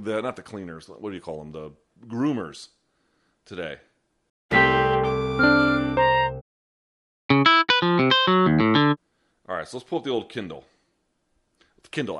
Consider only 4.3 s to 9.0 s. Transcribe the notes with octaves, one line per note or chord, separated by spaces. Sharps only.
C2 A3 C4 G4 B6
D6
C4 D4 F6
C5 A#5
C#3
E4
B4
F3
C3
C5
F#3
D#2
A2
D3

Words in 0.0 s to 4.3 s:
the not the cleaners. What do you call them? The groomers today.